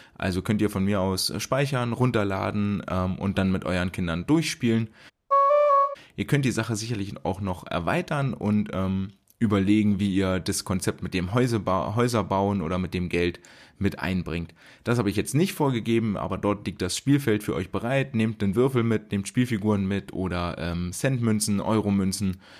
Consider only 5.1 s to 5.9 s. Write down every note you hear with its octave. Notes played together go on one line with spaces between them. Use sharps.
C#5
D5
C#5